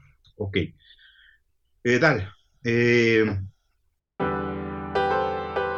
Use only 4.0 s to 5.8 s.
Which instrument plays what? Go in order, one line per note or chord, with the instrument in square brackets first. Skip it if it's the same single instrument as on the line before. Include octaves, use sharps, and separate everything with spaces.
[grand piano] E2 D3 G3 G4 B4
G4 B4
A4 C5
G4 B4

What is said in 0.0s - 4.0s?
Ok. Eh, eh,